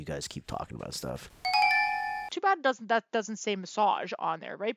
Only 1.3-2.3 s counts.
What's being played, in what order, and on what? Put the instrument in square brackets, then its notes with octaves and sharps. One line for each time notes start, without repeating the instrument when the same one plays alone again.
[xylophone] F#5
G#5
G5
A6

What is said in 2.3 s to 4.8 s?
too bad doesn't that doesn't say massage on there, right?